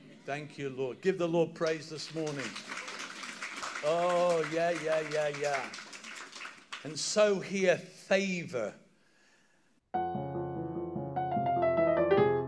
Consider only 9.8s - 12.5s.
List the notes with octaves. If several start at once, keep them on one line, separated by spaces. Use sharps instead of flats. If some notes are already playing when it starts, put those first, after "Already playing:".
F2 F#5
C#3
F2
E3
F2
C#3
F2 F#5
C3 F5
F5
F2
E5
E3 E5
D#5
F2 D5
G4
C3 G#4